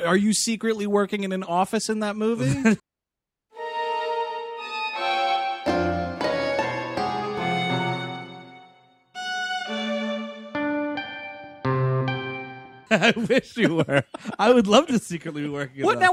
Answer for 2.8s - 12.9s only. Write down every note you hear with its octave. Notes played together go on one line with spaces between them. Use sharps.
A4 A#4 D#5 A#5
A5 D#6
F4 C#5 G5 C#6 E6
F2 C4 D4 F4 G5
C3 E3 C#4 B4 C#5 D#5 G#5
B2 E4 C5 A5
C3 G#3 G4 G#4 F#5
C3 F3 F4 A4 F#5
C3 F#3 A#5
F#5
A3 D5
D4
G5
C3
G5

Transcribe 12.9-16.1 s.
I wish you were. I would love to secretly be working. what now?